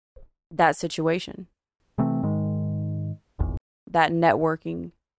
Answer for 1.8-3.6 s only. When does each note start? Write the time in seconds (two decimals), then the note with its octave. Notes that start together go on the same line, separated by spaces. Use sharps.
1.98 C3 E3 A3 C4
2.23 G#2 D#3 G#3
3.39 D#1 G#1 E2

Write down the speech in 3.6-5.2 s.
that networking